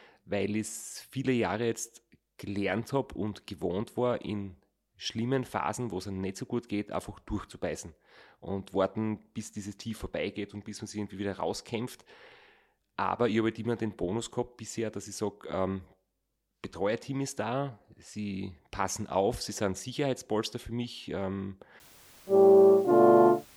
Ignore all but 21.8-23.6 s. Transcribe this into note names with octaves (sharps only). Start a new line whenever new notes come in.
A2 G3 G4
B2 D3 A3 D4 F4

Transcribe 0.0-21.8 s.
weil ich es viele Jahre jetzt gelernt habe und gewohnt war, in schlimmen Phasen, wo es einem nicht so gut geht, einfach durchzubeißen und warten, bis dieses Tief vorbeigeht und bis man sich irgendwie wieder rauskämpft. Aber ich habe halt immer den Bonus gehabt bisher, dass ich sage, ähm, Betreuerteam ist da, sie passen auf, sie sind Sicherheitspolster für mich ähm,